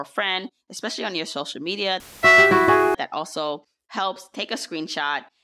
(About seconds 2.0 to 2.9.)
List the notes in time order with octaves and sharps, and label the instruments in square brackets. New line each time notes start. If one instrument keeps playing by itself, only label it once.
[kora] F#4 [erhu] E5
[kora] G4
E4 F#4
F#4 G#4